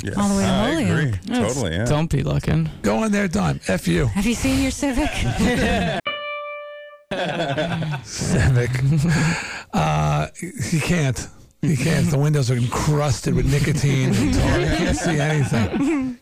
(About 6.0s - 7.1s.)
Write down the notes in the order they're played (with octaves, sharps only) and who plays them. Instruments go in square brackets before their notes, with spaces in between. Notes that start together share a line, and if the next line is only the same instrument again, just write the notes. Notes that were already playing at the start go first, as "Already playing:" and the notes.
[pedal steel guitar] D5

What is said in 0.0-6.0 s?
Yes. All the way to Holyoke. Totally. Yeah. Don't be looking. Go in there, done. F you, Have you seen your Civic?